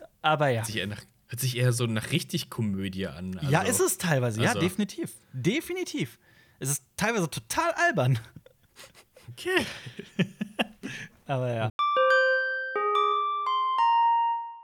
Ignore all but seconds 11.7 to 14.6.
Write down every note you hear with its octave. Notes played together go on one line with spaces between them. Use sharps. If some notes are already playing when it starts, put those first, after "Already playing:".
D6
C5
G6
G#4
D6
C6
A#5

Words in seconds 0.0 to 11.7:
Aber ja. Hört sich eher, so nach richtig Komödie an. Also, ja, ist es teilweise. Ja, also- definitiv. Definitiv. Es ist teilweise total albern. Okay. Aber ja.